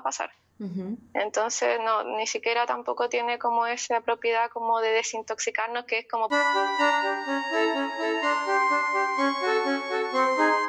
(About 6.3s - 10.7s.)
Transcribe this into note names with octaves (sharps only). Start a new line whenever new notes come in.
D4 B5
G4
D4 A#5
G4
C#4
E4 A4
C#4
E4 A4
D4 C6
G4
D4
G4
C#4 C#6
F#4 A4
C#4
F#4 A4
C4 C6
D#4 G#4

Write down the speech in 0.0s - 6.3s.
a pasar. Entonces, no, ni siquiera tampoco tiene como esa propiedad como de desintoxicarnos, que es como